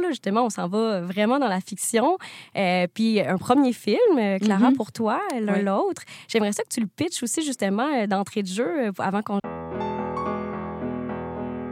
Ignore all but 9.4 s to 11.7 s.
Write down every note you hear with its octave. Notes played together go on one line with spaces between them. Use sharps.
E2
B2 G#3
A5
E2
C#6
B2 G#3 D6
E2
B2 G#3
E2
B2 G#3